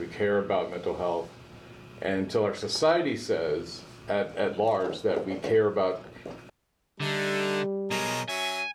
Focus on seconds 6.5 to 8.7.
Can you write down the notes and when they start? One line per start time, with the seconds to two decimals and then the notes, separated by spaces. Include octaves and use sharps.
7.00 D3 G3 A3 D#4
7.91 B2 F#3 G#4 A#4 D#5
8.29 F#3 C#4 E5 G#5